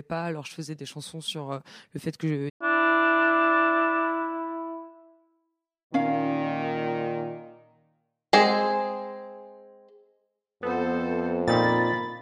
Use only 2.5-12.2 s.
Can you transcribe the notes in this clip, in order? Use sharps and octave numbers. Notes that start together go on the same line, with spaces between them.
D4 E4
A#2 D#3 C#4 F5
G#3 C4 G#4
F2 B3 A4 C5
A#2 A#3 C4 D#4 B5 A6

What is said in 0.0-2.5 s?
pas. Alors je faisais des chansons sur euh, le fait que je-